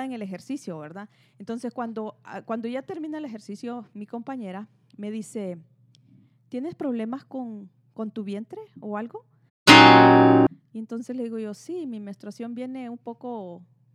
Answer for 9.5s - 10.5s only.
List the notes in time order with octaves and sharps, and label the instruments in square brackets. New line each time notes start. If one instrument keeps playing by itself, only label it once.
[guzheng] A#2 F#3 C#4 D#4 G4 C6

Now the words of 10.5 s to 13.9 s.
Y entonces le digo yo, sí, mi menstruación viene un poco